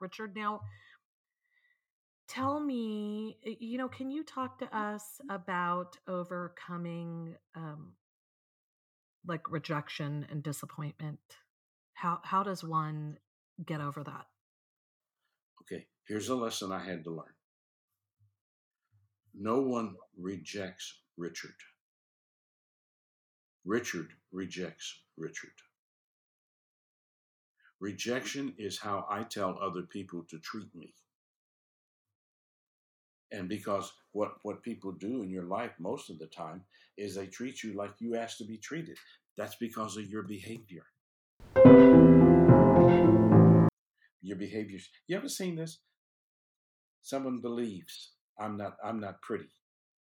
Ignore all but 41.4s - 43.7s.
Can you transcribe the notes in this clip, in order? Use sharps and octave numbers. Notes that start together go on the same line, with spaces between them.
C5
C3 B4
E2
F3
F1
F3
A2
A1